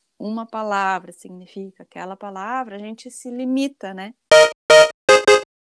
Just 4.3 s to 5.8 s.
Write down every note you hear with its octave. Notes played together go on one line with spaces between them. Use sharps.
A#4 D#5
A#4 D#5
G#4 C5
G#4 C5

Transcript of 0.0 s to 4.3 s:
uma palavra significa aquela palavra, a gente se limita, né?